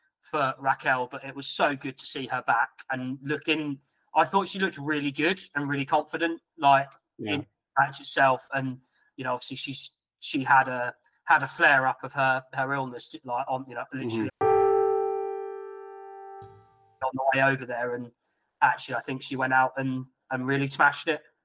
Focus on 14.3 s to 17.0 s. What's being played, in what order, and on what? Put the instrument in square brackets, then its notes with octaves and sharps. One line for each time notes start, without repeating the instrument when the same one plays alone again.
[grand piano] G4 A4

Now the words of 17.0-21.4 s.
on the way over there. And actually, I think she went out and and really smashed it.